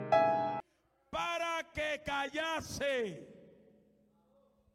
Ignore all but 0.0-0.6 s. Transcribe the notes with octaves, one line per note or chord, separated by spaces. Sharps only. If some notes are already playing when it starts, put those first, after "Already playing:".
Already playing: C3 D#3 G#3
E5 G#5